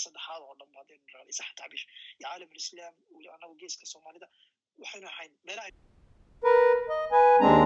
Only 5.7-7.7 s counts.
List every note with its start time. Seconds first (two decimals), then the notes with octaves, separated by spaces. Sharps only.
6.44 A#4 B4
6.89 D#5
7.12 B4 G#5
7.41 D#2 G#3 C4 D4 A#5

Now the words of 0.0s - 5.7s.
saddexaad oo dhan haddaynu raali sax tacbiir iyo caalam alislam weli geeska soomaalida waxaynu ahayn meelaha